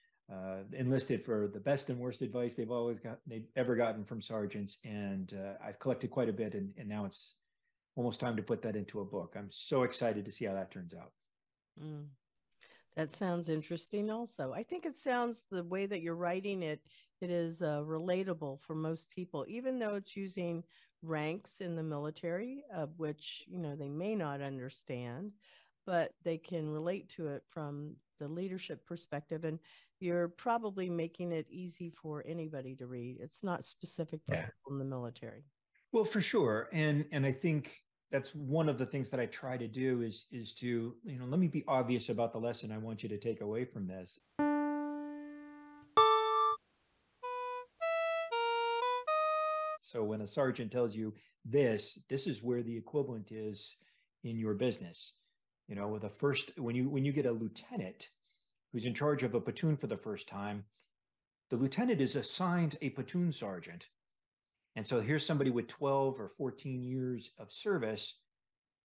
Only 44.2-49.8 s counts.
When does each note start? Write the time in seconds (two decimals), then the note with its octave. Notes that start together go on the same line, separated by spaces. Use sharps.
44.39 D4
45.97 A4 D6
47.24 B4
47.82 E5
48.32 A#4
48.82 B4
49.08 D#5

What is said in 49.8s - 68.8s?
So when a sergeant tells you this, this is where the equivalent is in your business. You know, with the first when you when you get a lieutenant who's in charge of a platoon for the first time, the lieutenant is assigned a platoon sergeant. And so here's somebody with 12 or 14 years of service